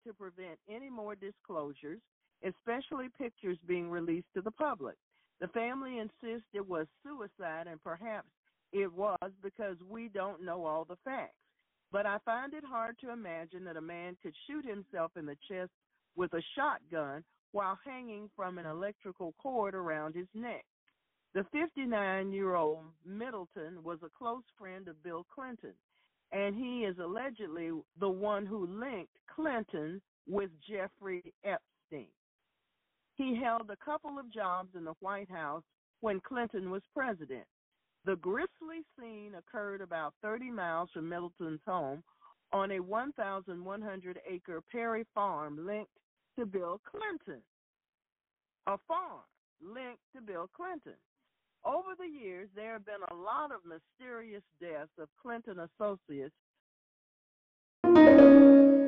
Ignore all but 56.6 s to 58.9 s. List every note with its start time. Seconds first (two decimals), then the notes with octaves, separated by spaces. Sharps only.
57.84 F4
57.95 D#4
58.07 C#4
58.18 C#4